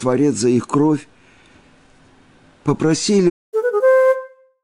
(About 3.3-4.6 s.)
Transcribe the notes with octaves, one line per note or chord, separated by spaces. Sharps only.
A4
B4
G#4
C5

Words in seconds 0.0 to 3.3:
Творец за их кровь, попросили